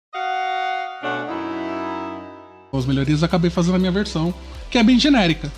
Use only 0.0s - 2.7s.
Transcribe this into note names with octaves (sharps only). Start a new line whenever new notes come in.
F#4 D#5 F5 F#5
B2 A3 C#4 D4 F#5
F#2 D#4 E4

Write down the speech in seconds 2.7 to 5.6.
umas melhorias, acabei fazendo a minha versão, que é bem genérica.